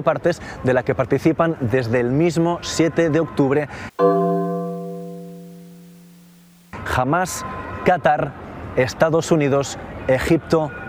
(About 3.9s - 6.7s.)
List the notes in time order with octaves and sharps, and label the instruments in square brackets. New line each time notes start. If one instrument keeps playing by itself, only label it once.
[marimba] F3 D4 G4 B4 C6